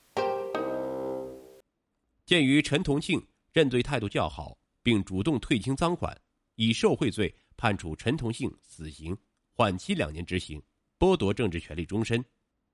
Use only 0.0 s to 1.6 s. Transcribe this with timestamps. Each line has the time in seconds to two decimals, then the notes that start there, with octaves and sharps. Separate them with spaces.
0.17 G4 A#4 C5
0.55 C2 D#4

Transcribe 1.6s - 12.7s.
鉴于陈同庆认罪态度较好，并主动退清赃款，以受贿罪判处陈同庆死刑，缓期两年执行，剥夺政治权利终身。